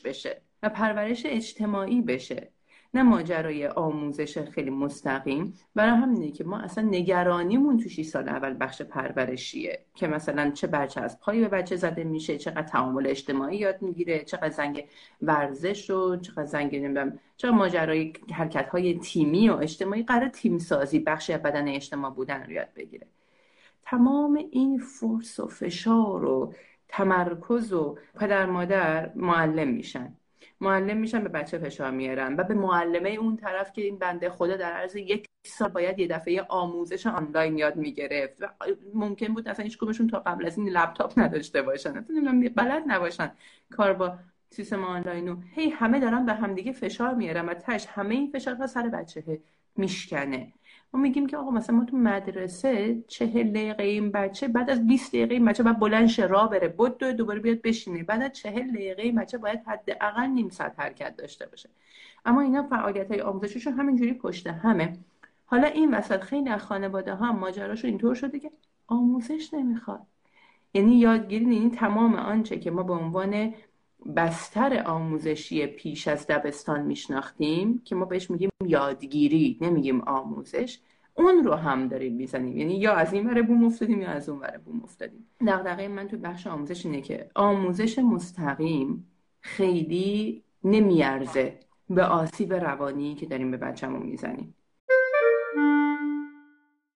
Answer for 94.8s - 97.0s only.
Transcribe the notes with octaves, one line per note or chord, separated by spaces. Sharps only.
C5
D5
A#4
D4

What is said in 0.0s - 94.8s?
بشه و پرورش اجتماعی بشه نه ماجرای آموزش خیلی مستقیم. برای همینه که ما اصلا نگرانیمون تو 6 سال اول بخش پرورشیه که مثلا چه بچه از پای به بچه زده میشه چقدر تعامل اجتماعی یاد می‌گیره چقدر زنگ ورزش و چقدر زنگ نمی‌دونم چقدر ماجرای حرکت های تیمی و اجتماعی قرار تیم سازی بخش بدن اجتماع بودن رو یاد بگیره. تمام این فرس و فشار و تمرکز و پدر مادر معلم میشن. معلم میشن به بچه فشار میارن و به معلمه اون طرف که این بنده خدا در عرض یک سال باید یه دفعه آموزش آنلاین یاد می‌گرفت. و ممکن بود اصلا هیچ تا قبل از این لپتاپ نداشته باشن. بلد نباشن کار با سیستم آنلاین و هی همه دارن به همدیگه فشار میارن و تش همه این فشار سر بچه میشکنه. ما میگیم که آقا مثلا ما تو مدرسه چهل دقیقه این بچه بعد از 20 دقیقه این بچه باید بلند شه راه بره بود دو دوباره بیاد بشینه. بعد از چهل دقیقه این بچه باید حداقل نیم ساعت حرکت داشته باشه. اما اینا فعالیت های آموزشیشون همینجوری پشت همه. حالا این وسط خیلی از خانواده ها ماجراشون اینطور شده که آموزش نمی‌خواد. یعنی یادگیری یعنی تمام آنچه که ما به عنوان بستر آموزشی پیش از دبستان میشناختیم که ما بهش میگیم یادگیری نمیگیم آموزش. اون رو هم داریم می‌زنیم. یعنی یا از این وره بوم افتادیم یا از اون وره بوم افتادیم. دقیقه من تو بخش آموزش اینه که آموزش مستقیم خیلی نمیارزه به آسیب روانی که داریم به بچه‌مون می‌زنیم.